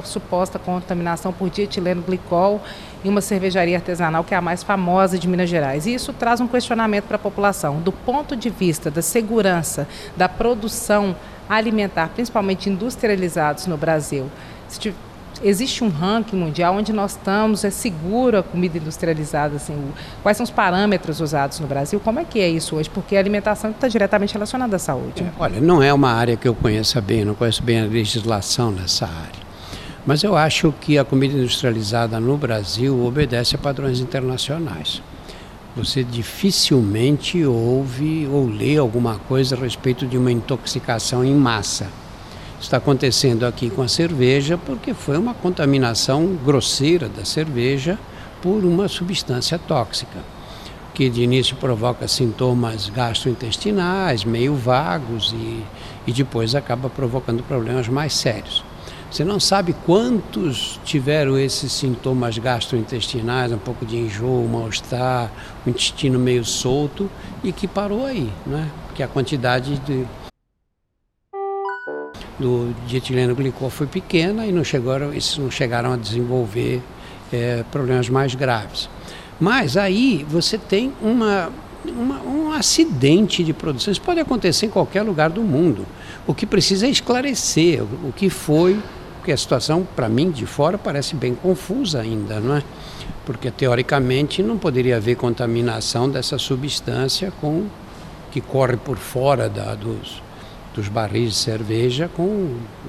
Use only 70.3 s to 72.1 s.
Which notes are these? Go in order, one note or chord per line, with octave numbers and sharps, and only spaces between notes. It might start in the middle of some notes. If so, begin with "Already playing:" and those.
G4
B5 F#6
D2